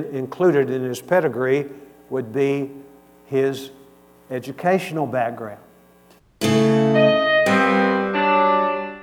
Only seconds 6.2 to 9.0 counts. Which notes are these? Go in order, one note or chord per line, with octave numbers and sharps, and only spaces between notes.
C#3 A3 E4
D#5
A#2 G3 B3 C4
F#3 D4